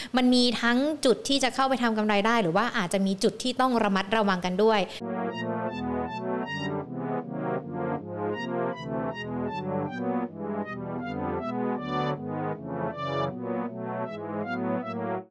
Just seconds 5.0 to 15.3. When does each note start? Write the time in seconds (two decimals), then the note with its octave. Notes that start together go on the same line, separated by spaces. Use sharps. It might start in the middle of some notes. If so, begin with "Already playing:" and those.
Already playing: A2 F#3 A#3
5.29 A#2 F3 A3 A#5
5.66 E2 B2 G#3 B3 A5
6.05 B2 F#3 A3 A5
6.43 F#2 D3 G3 A#5
6.81 C3 E3 G#3 B3
7.20 C3 D#3 F#3 A#3
7.58 F#2 D3 F3 A#3
7.96 G#2 F3 G#3
8.33 C3 F3 A#3 A#5
8.71 D2 C3 E3 A3 B5
9.09 E2 B2 G#3 A#5
9.47 G2 D3 F#3 A5
9.86 A#2 F#3 B3 G5
10.24 G2 E3 G#3
10.62 E2 B2 G3 D#5
11.00 F2 D3 G3 B3 F5
11.38 B2 G#3 B3 E5
11.76 D2 D3 F#3 B3 D5
12.13 G#2 D#3 G#3 B3
12.51 F2 C#3 E3 A3
12.90 F#2 C#3 E3 D5
13.28 A#2 F#3 B3
13.66 B2 F#3 A3
14.04 G#2 E3 G#3 E5
14.42 A2 F#3 B3 F5
14.80 A2 F#3 A#3 E5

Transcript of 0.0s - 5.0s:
มันมีทั้งจุดที่จะเข้าไปทำกำไรได้ หรือว่าอาจจะมีจุดที่ต้องระมัดระวังกันด้วย